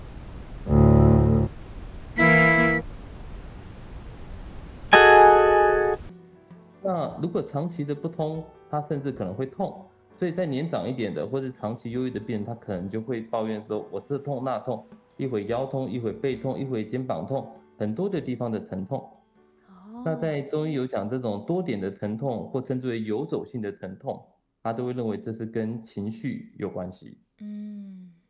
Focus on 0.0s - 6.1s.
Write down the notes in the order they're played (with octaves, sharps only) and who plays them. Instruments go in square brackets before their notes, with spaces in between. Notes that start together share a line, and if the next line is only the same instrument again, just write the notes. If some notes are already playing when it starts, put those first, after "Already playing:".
[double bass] D2 A2
[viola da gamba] E3 A#3 [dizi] E4 [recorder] B6
[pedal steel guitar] F#4 G#4 A4 D#5 G#5